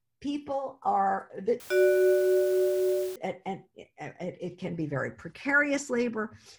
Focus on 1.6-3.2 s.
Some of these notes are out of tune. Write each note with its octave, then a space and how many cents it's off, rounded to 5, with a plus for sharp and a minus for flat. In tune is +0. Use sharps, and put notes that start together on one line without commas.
F#4 +0 D5 +5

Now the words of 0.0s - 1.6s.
people are,